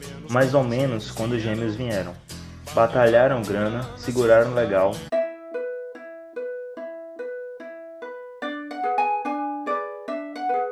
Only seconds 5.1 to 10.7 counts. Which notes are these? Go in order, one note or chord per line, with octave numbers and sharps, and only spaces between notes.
E4 E5
B4
E4
B4
E4
B4
E4
B4
D4 D5
F#5
G#4 B4
G#5
D4 G#5
G#4 B4 D5
D4 E5
F#5
G#4 B4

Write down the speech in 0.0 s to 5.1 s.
Mais ou menos quando os gêmeos vieram. Batalharam grana, seguraram legal